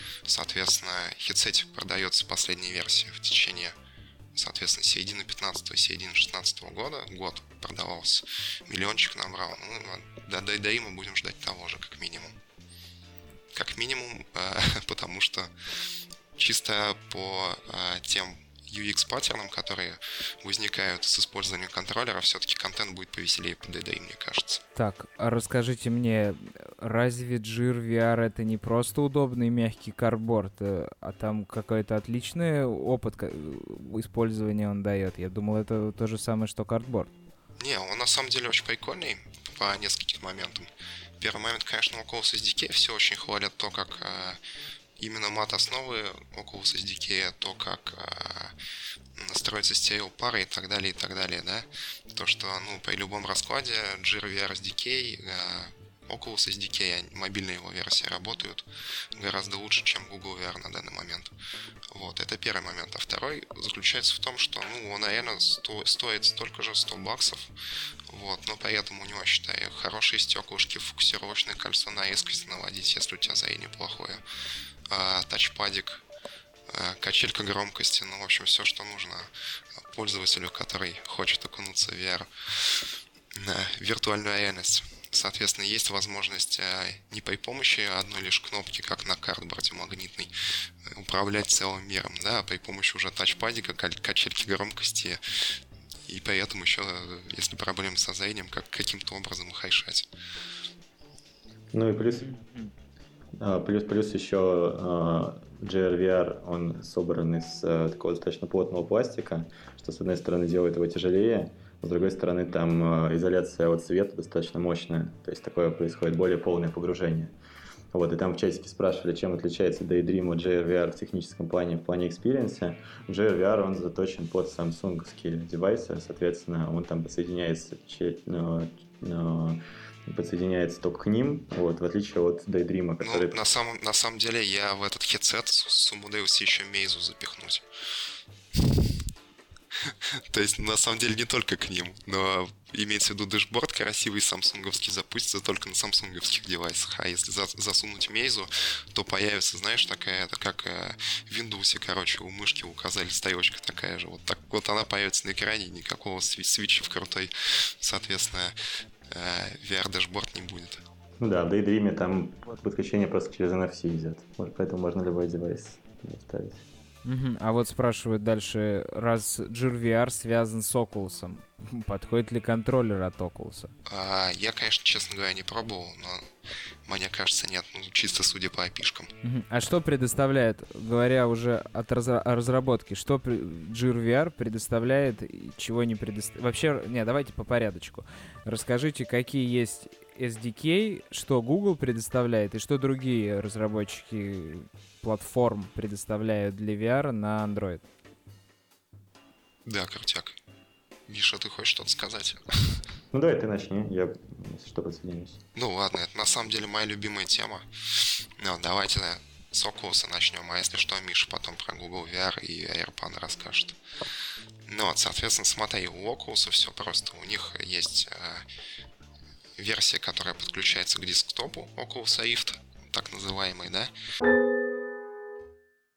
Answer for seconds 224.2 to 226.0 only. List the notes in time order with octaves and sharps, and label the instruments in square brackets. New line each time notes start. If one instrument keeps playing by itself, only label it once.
[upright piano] B3 G#4 C5 A6